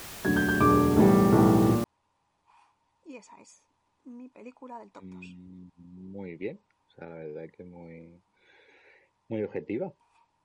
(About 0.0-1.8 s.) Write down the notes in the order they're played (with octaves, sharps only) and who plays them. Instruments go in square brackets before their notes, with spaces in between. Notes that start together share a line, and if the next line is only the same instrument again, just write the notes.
[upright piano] E1 D2 D3 F#3 G#6
G6
G6
E1 D2 D3 F#3 D6
B1 A2 E3 G3
B1 A2 E3 G3
A#2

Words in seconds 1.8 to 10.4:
Y esa es mi película del top 2. Mm, Muy bien. O sea, la verdad que muy, Muy objetiva.